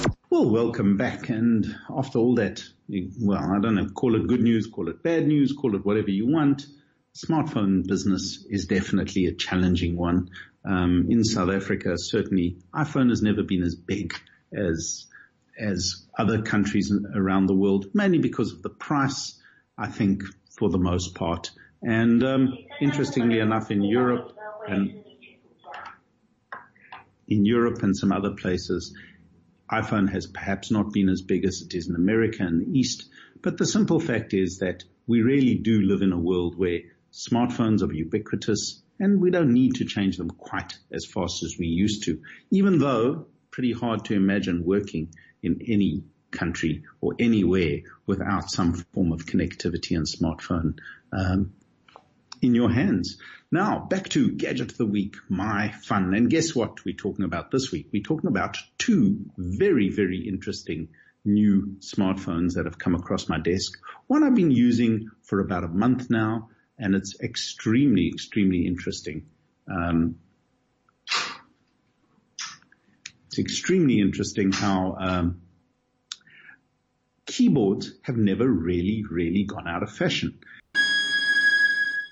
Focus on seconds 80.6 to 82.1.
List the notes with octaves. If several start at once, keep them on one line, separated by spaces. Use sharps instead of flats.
G#6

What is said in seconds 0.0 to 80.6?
Well, welcome back. And after all that, well, I don't know, call it good news, call it bad news, call it whatever you want. smartphone business is definitely a challenging one. Um, in South Africa, certainly iPhone has never been as big as as other countries around the world, mainly because of the price. I think for the most part, and um, interestingly enough, in Europe and in Europe and some other places, iPhone has perhaps not been as big as it is in America and the East. But the simple fact is that we really do live in a world where smartphones are ubiquitous and we don't need to change them quite as fast as we used to, even though pretty hard to imagine working in any country or anywhere without some form of connectivity and smartphone um, in your hands. Now back to gadget of the week, my fun. And guess what we're talking about this week? We're talking about two very, very interesting new smartphones that have come across my desk. One I've been using for about a month now and it's extremely, extremely interesting. Um, it's extremely interesting how um, keyboards have never really, really gone out of fashion.